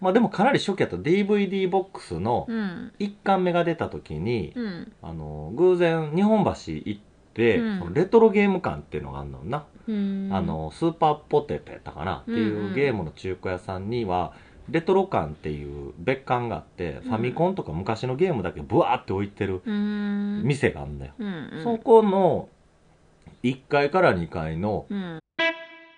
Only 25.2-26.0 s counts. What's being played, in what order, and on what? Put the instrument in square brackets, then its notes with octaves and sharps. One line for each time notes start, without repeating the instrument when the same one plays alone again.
[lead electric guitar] E4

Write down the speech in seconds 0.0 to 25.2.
まあでもかなり初期やった DVD ボックスのうん。1巻目が出た時に、うん。あの偶然日本橋行って、うん。そのレトロゲーム館っていうのがあるのな、うん。あのスーパーポテトやったかな。っていうゲームの中古屋さんにはレトロ館っていう別館があって、ファミコンとか昔のゲームだけブワーって置いてるうん。店があるんだよ、そこの 1階から2階のうん。